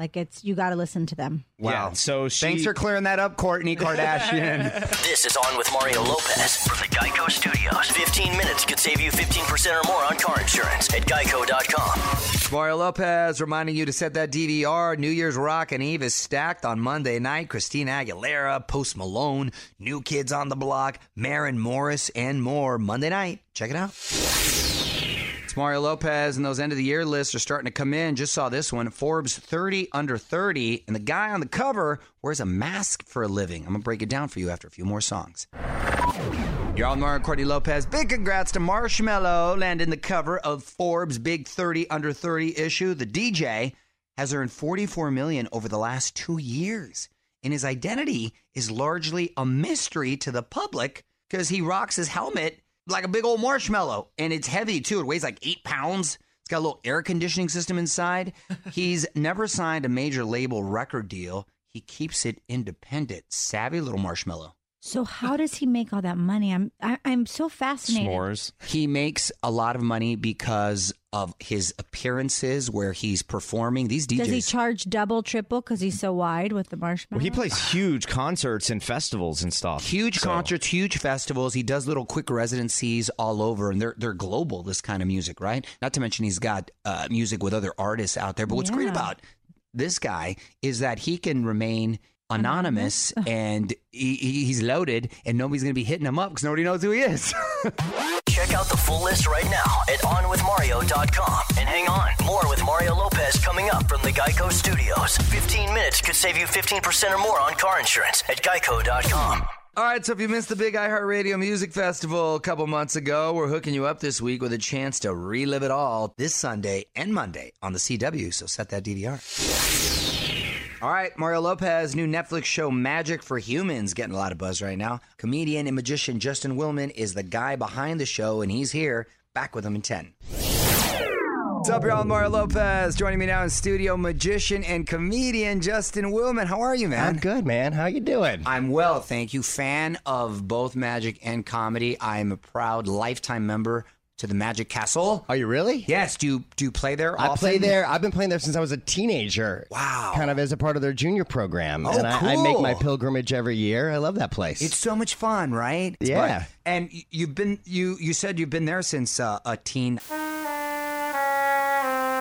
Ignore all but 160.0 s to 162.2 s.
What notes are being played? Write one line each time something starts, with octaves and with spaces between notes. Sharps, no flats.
D#4
D4
C#4
C4